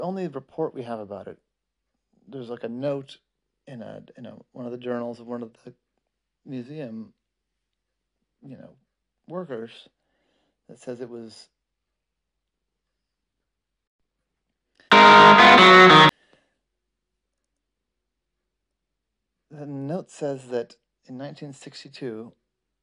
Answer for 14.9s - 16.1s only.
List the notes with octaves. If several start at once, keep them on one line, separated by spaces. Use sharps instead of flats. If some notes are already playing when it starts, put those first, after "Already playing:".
G#3 A#4
B3 F4
F#3
D#3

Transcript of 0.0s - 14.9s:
only report we have about it, there's like a note in a in a one of the journals of one of the museum, you know, workers that says it was